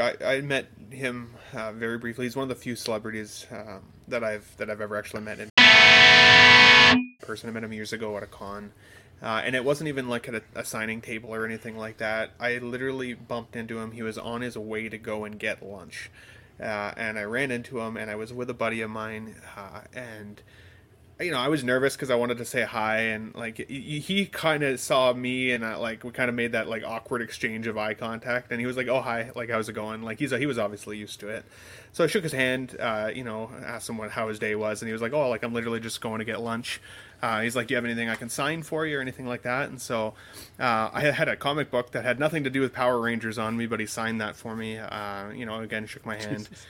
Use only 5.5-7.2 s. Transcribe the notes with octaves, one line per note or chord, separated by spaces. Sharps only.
A3 B3